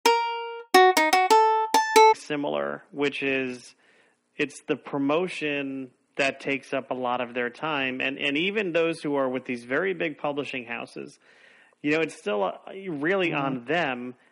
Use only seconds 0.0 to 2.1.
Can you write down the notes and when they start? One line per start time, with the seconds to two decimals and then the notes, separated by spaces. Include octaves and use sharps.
0.06 A#4
0.74 F#4
0.97 D#4
1.13 F#4
1.30 A4
1.74 A5
1.96 A4